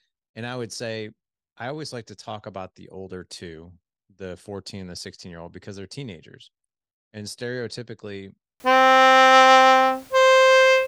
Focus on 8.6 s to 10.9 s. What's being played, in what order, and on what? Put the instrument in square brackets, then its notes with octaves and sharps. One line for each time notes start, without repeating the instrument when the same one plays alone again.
[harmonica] C4
C5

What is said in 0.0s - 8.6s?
And I would say I always like to talk about the older two, the 14 and the 16 year old, because they're teenagers. And stereotypically,